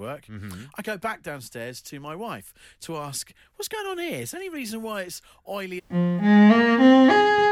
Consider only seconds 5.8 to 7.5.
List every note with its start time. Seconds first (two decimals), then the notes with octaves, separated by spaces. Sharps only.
5.92 F3
6.22 G#3
6.51 A#3
6.81 C4
7.11 G#4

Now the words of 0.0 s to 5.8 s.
work. Mm-hmm. I go back downstairs to my wife to ask, what's going on here? Is there any reason why it's oily